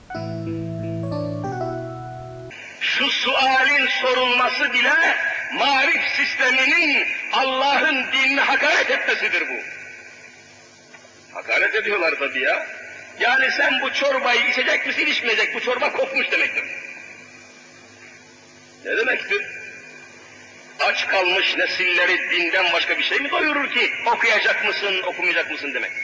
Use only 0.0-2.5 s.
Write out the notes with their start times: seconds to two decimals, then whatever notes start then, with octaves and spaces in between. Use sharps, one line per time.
0.10 F#5
0.15 A2 E3 E4 E5
0.46 A2 E3
0.79 A2 E3
1.03 C#5
1.11 A2 E3 D4 D5
1.44 B2 G4 G5
1.52 F#4 F#5
1.61 E4 E5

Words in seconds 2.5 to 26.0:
Şu sualin sorulması bile marif sisteminin Allah'ın dinini hakaret etmesidir bu. Hakaret ediyorlar tabii ya. Yani sen bu çorbayı içecek misin, içmeyecek, bu çorba kokmuş demektir. Ne demektir? Aç kalmış nesilleri dinden başka bir şey mi doyurur ki okuyacak mısın, okumayacak mısın demek.